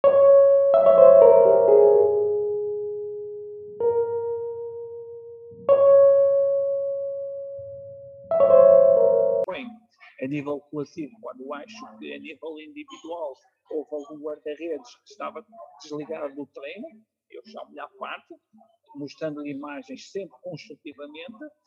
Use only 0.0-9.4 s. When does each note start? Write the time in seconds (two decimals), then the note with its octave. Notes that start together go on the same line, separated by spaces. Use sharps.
0.04 C#5
0.74 E5
0.86 C#5
0.98 C5
1.22 A#4
1.45 G4
1.68 G#4
3.80 A#4
5.69 C#5
8.31 E5
8.40 C#5
8.50 C5
8.97 A#4